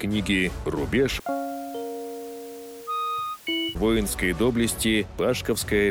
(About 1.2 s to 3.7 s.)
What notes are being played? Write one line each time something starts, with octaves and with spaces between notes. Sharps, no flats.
C#4 F5
A#4
D#6
E4 C#7 F#7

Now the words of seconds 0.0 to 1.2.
книги «Рубеж